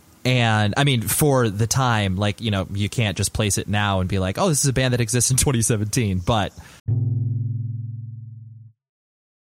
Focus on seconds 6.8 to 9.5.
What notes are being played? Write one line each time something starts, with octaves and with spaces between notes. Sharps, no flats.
A2 C3